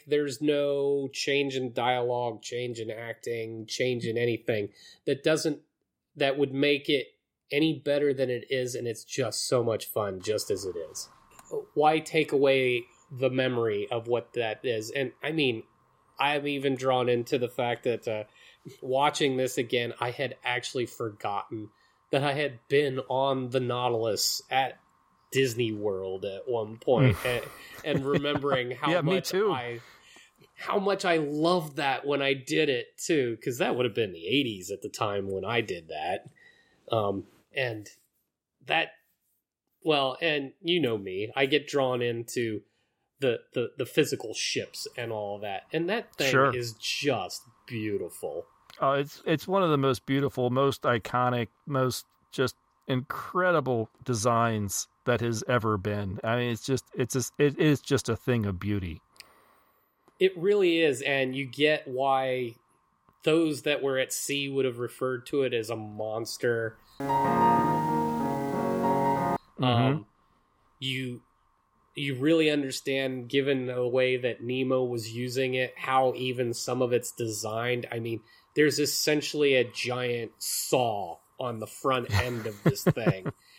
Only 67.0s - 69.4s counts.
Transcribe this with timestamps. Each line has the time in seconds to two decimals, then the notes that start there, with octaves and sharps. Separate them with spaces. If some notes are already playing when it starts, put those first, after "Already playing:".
Already playing: C#3
67.09 A#5
67.24 F3 A#3 A#5
67.41 A#5
67.57 D#3
67.89 A#3
68.20 C#3
68.53 F#3 A#3
68.83 C#3 A#5
69.05 A#5
69.15 F3 G#3